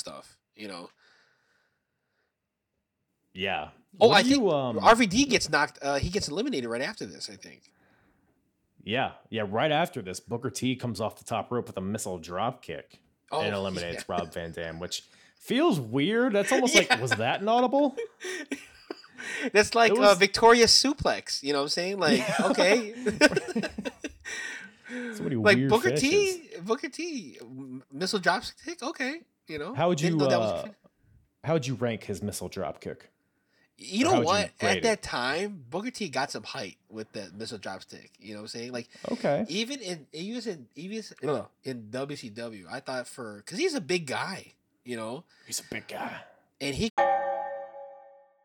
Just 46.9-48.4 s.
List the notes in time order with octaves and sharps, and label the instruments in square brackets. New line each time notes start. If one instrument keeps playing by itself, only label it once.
[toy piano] C#5 E5 G5 G#5 D6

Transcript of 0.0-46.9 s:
stuff. You know. Yeah. Oh, I think you, um, RVD gets knocked. Uh, he gets eliminated right after this. I think. Yeah, yeah. Right after this, Booker T comes off the top rope with a missile drop kick Oh, and eliminates yeah. Rob Van Dam, which feels weird. That's almost like was that an audible? That's like It uh, was- Victoria's suplex. You know what I'm saying? Like okay. So like weird Booker finishes. T, Booker T, missile drop kick. Okay, you know. How would you Didn't that was a uh, how would you rank his missile drop kick? You know would you what? At it? that time, Booker T got some height with the missile drop stick. You know what I'm saying? Like Okay. even in he was in he was ugh, in WCW. I thought for because he's a big guy, you know, He's a big guy. and he